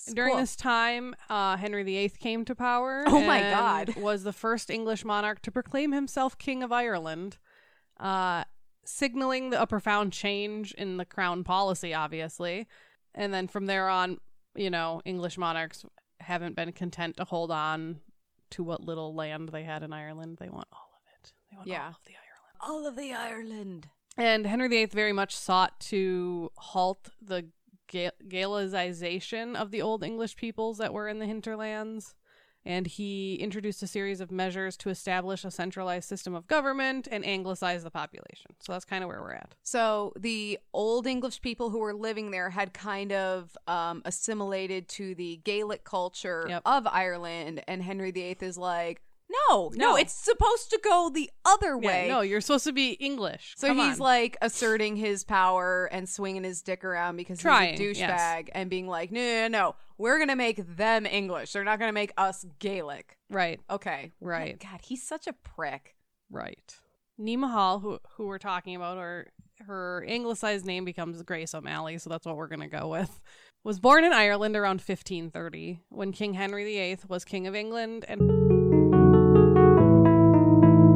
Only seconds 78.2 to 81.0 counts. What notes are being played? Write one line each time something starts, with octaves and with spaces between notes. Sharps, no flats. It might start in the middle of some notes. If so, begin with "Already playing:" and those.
Already playing: E2 C#3 F#3 G#4
A4
F#4
D#4
E2 C#3 F#3 F#4
A4
G#4
F#4
A1 A2 E3 E4
E4
D#4
A1 A2 E3 E4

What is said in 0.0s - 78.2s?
During Cool. this time, uh, Henry VIII came to power. Oh my God. Was the first English monarch to proclaim himself King of Ireland, uh, signaling the, a profound change in the crown policy, obviously. And then from there on, you know, English monarchs haven't been content to hold on to what little land they had in Ireland. They want all of it. They want Yeah. all of the. All of the Ireland. And Henry VIII very much sought to halt the Ga- Gaelicization of the Old English peoples that were in the hinterlands. And he introduced a series of measures to establish a centralized system of government and anglicize the population. So that's kind of where we're at. So the old English people who were living there had kind of um, assimilated to the Gaelic culture Yep. of Ireland, and Henry VIII is like, no, no, No. it's supposed to go the other Yeah, way. no, you're supposed to be English. So Come he's on. like asserting his power and swinging his dick around because Trying, he's a yes. douchebag and being like, no, no, no, no, we're gonna make them English. They're not gonna make us Gaelic. right, Okay, Right. God, he's such a prick. right. Nima Hall, who who we're talking about, or her anglicized name becomes Grace O'Malley, so that's what we're gonna go with. Was born in Ireland around 1530, when King Henry VIII was King of England and